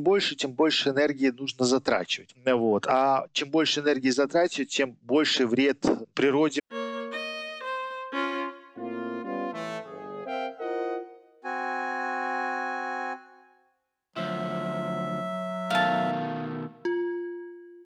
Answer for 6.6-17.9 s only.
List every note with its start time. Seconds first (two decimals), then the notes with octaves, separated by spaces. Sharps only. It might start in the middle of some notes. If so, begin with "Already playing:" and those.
6.72 A#3 C#5
7.12 D#5
7.63 C5
8.12 C#4 F4
8.76 A2 A#3 C4 F4
9.24 G3 B3 C#4 F4
9.53 A2 E3 A3
9.86 G1 G#4
10.26 C4 A#4 C5 E5 F5 G5
10.60 E4 F4 A#4 C5 D#5 F#5
11.44 C4 F#4 G#5
14.16 D2 F3 F#3 E5
15.70 B2 D#3 A3 F5 A5
16.85 F4